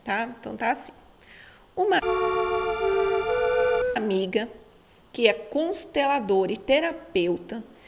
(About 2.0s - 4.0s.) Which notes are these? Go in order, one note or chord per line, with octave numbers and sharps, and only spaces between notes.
F#4 A4 F5 D6
G4
B4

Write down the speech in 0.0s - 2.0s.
tá? Então tá assim. Uma